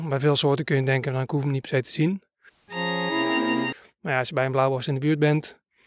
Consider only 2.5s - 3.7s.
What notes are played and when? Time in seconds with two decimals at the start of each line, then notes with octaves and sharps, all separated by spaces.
2.73 F3 C#4 G#4 A#5
3.10 C3 A#3 C4 E4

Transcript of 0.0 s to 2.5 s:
Bij veel soorten kun je denken, dan hoef hem niet per se te zien.